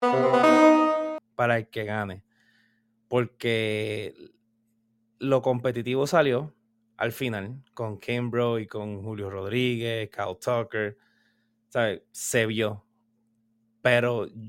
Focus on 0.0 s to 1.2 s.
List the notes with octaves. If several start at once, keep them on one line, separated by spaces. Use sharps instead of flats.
B3
C3
C4
B3
D#4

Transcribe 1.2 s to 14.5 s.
para el que gane, porque lo competitivo salió al final con Cambro y con Julio Rodríguez, Kyle Tucker, ¿sabes? Se vio pero